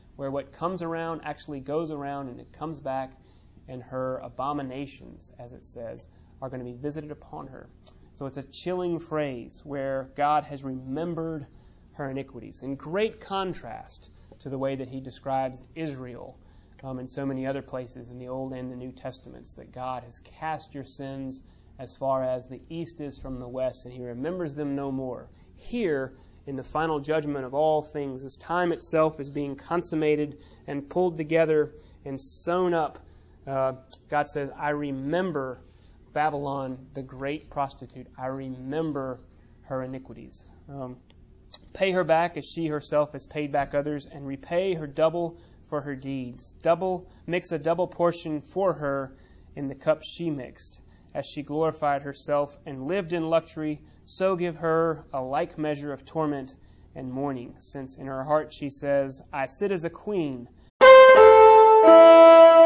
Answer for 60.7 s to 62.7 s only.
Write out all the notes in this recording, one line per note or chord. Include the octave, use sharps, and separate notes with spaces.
C5
A4
E4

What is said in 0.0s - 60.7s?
where what comes around actually goes around and it comes back, and her abominations, as it says, are going to be visited upon her. So it's a chilling phrase where God has remembered her iniquities, in great contrast to the way that he describes Israel um, in so many other places in the Old and the New Testaments, that God has cast your sins as far as the east is from the west, and he remembers them no more. Here, in the final judgment of all things, as time itself is being consummated and pulled together and sewn up, uh, God says, I remember Babylon, the great prostitute. I remember her iniquities. Um, pay her back as she herself has paid back others, and repay her double for her deeds. Double, mix a double portion for her in the cup she mixed. As she glorified herself and lived in luxury, so give her a like measure of torment and mourning, since in her heart she says, I sit as a queen,